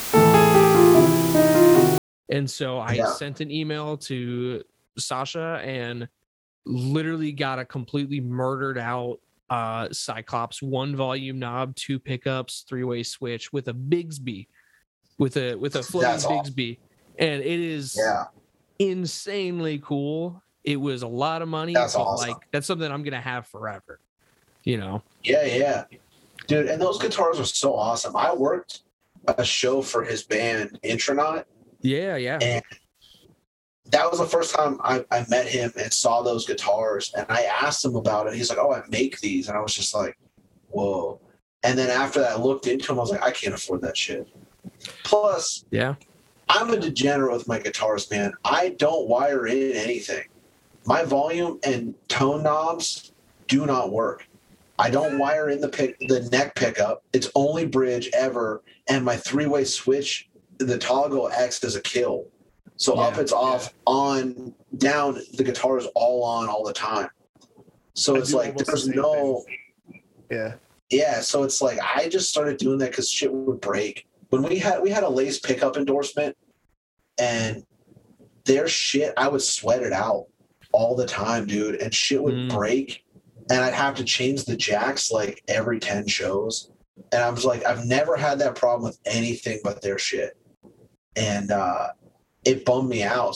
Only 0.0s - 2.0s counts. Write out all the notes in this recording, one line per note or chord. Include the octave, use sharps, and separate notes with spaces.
A2 E3 A4
G#4
G4
F4
C3 E3 E4
D#4
F4
C3 D#3 F#4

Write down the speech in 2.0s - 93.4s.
And so I Yeah. sent an email to Sacha and literally got a completely murdered out uh Cyclops one volume knob, two pickups, three-way switch with a Bigsby with a with a floating That's awesome. Bigsby. And it is Yeah. insanely cool. It was a lot of money, That's awesome. like that's something I'm gonna have forever. You know? Yeah, yeah. Dude, and those guitars are so awesome. I worked a show for his band, Intronaut. Yeah, yeah. And that was the first time I, I met him and saw those guitars. And I asked him about it. He's like, Oh, I make these. And I was just like, Whoa. And then after that, I looked into him. I was like, I can't afford that shit. Plus, Yeah. I'm a degenerate with my guitars, man. I don't wire in anything. My volume and tone knobs do not work. I don't wire in the pick the neck pickup. It's only bridge ever, and my three way switch, the toggle acts as a kill. So up Yeah, it's off, on, down. The guitar is all on all the time. So I it's like the there's same no Yeah. yeah, so it's like I just started doing that because shit would break. When we had we had a lace pickup endorsement, and their shit, I would sweat it out all the time, dude, and shit would Mm. break. And I'd have to change the jacks like every 10 shows. And I was like, I've never had that problem with anything but their shit. And uh, it bummed me out.